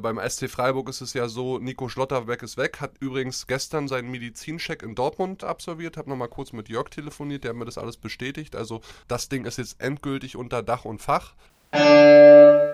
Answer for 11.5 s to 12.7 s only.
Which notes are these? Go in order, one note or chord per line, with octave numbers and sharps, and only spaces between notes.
D3 D4